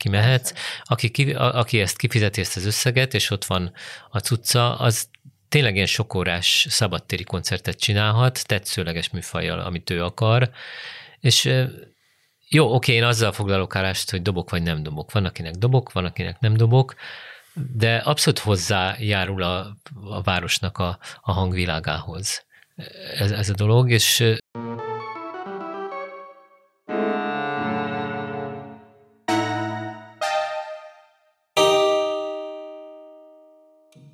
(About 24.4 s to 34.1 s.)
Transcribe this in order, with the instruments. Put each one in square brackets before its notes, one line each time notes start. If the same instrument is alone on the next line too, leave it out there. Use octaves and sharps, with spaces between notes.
[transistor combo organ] A#2
A4
C#6
E4
F#4
G3
E4
G4
C#5
[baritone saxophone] D3 [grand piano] G#3 C4 E4 [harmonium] A3 D#5
[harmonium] C#3
[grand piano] F#2 A2
[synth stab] A2 D#4 E4 F#5 A#5 A#6
D#5 F5 G5 A5
[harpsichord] D#4 G4